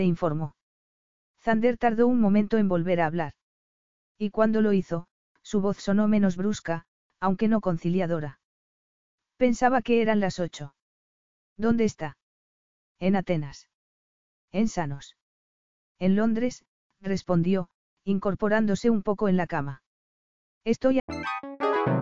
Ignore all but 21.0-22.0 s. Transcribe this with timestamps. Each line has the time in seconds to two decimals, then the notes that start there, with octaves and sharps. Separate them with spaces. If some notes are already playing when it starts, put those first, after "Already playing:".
21.08 E2 D4 E6 C7
21.23 G5 A5 B5 C#6 D#6
21.43 C#4
21.60 C#4 D4 G4 G#4 D#5
21.73 E4 F#4 G#4 B4
21.86 C3 D#3 F3 F#3 A3 B3